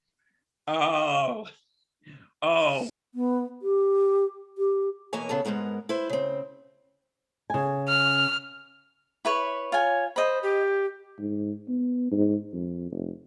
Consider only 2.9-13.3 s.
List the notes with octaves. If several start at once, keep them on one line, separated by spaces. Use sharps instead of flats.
B3
G4
G4
B2 E3 A#3 A#4 C#5 G#5
C#3 B3 G#4 A4
G#2 F3 G#3 B3 A#4
E4 B4 C5
C#3 C4
C#3 G#5
F6
E4 B4 C#5
F4 C#5 G#5
C5 D#5 B5
G4
G#2
B3
G#2
F2
F1